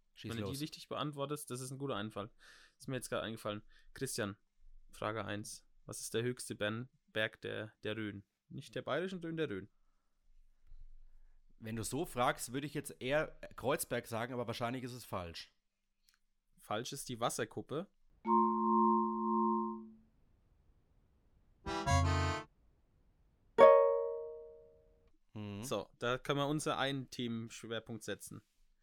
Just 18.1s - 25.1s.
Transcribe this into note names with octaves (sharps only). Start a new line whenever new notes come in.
A3 F4 A#5 C6 C#6
E3 G3 G#3
F2 C#3 C#5 F5 B5
D#3 A3 F4
A#4 C#5 D#5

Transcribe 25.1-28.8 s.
Mhm. So, da können wir unser einen Themenschwerpunkt setzen.